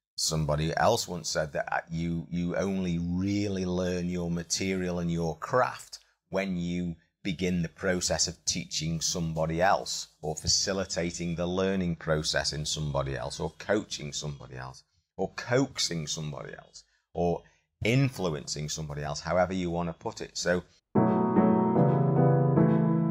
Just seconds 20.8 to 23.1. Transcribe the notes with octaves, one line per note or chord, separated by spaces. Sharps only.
B2 F#3 A3 E4
B2 F#3 A3 E4
C#3 E3 G3 B3
C#3 E3 G3 B3
E3 A3 E4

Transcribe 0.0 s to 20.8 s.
somebody else once said that you you only really learn your material and your craft when you begin the process of teaching somebody else or facilitating the learning process in somebody else or coaching somebody else or coaxing somebody else or influencing somebody else, however you want to put it. So